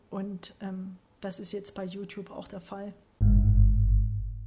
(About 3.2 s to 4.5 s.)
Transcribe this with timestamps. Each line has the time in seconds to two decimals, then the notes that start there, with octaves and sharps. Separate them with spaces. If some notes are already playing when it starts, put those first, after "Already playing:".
3.21 G1 G#2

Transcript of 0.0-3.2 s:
Und ähm, das ist jetzt bei YouTube auch der Fall.